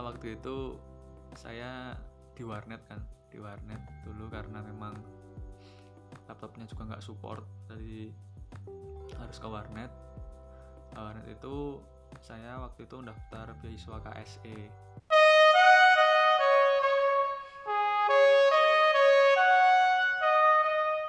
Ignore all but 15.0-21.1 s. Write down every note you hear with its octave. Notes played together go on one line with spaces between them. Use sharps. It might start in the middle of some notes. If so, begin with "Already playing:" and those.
D#5
F#5
D#5
C#5
C#5
G#4
C#5
D#5
C#5
F#5
D#5
D#5